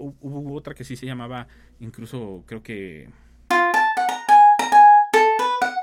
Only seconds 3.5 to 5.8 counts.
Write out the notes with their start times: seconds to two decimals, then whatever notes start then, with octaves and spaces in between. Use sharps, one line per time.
3.51 F4
3.74 A5
3.97 F#5
4.09 A#5
4.29 G#5
4.59 A#5
4.72 G#5
5.14 A4
5.39 B4
5.62 F#5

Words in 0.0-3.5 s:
Hu- Hubo otra que sí se llamaba, incluso creo que